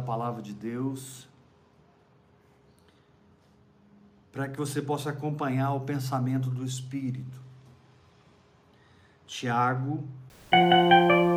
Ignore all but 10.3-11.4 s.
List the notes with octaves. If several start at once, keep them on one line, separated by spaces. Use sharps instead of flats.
F3 F#5
F#5
G5
D5